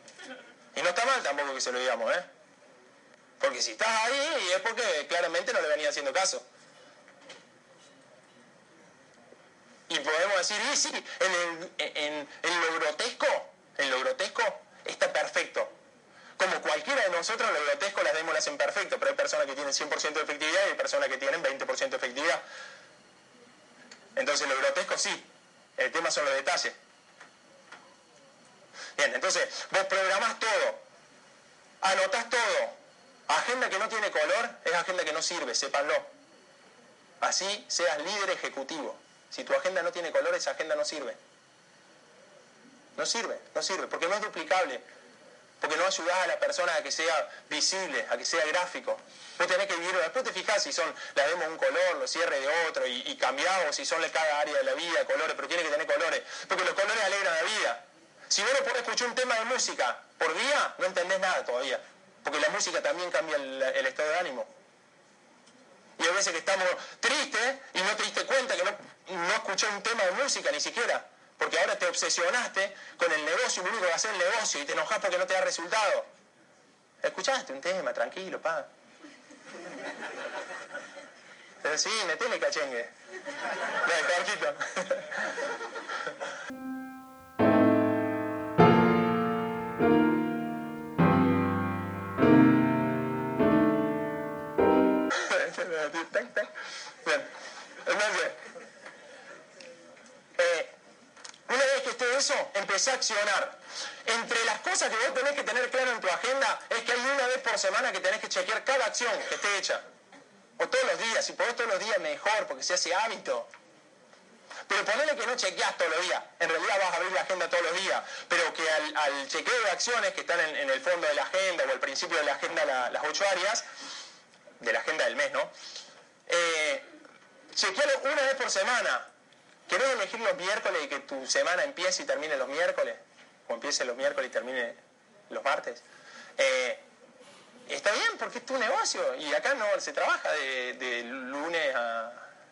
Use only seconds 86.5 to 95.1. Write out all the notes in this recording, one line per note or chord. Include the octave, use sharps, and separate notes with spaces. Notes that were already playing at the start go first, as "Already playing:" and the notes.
Already playing: C4
A2 A3 C4 D#4
A#2 F3 A#3 F4 A4
D#3 A#3 F4 A#4
G2 F3 C4
C3 D#3 A#3
D#3 A3 D4
G3 C4 D#4 A#4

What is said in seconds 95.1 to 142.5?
Bien. Entonces, eh, eso, empecé a accionar. Entre las cosas que vos tenés que tener claro en tu agenda es que hay una vez por semana que tenés que chequear cada acción que esté hecha. O todos los días, si podés todos los días mejor, porque se hace hábito. Pero ponele que no chequeas todos los días. En realidad vas a abrir la agenda todos los días. Pero que al, chequeo de acciones que están en, el fondo de la agenda o al principio de la agenda, las ocho áreas, de la agenda del mes, ¿no? Eh, chequealo una vez por semana. ¿Querés elegir los miércoles y que tu semana empiece y termine los miércoles? O empiece los miércoles y termine los martes. Eh, está bien porque es tu negocio y acá no se trabaja de, lunes a